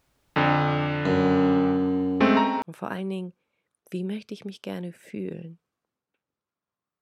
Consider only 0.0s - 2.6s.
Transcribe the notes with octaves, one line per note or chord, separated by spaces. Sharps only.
F2 D3
F#2
G#3 A3 C4
A#5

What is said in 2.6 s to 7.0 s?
Und vor allen Dingen, wie möchte ich mich gerne fühlen?